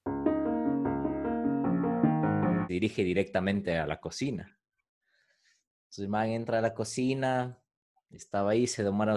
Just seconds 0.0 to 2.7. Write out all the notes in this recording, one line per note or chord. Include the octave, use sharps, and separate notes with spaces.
C#2
D#4
A#3
C#3
C#2
D#4
A#3
C#3
A#1
A#3
D#3
G#2
A#1